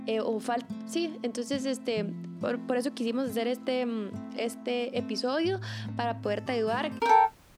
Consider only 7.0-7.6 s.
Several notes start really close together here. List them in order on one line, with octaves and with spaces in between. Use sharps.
A#4 G5 A4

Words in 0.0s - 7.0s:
o falta, sí, entonces este, por, eso quisimos hacer este, este episodio para poderte ayudar.